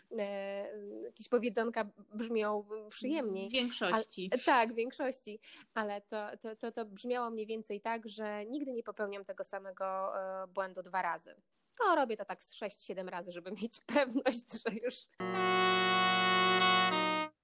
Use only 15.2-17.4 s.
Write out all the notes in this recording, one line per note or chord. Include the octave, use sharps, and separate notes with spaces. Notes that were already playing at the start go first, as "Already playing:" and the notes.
Already playing: A#2 F#3
F#4
F#4
D#4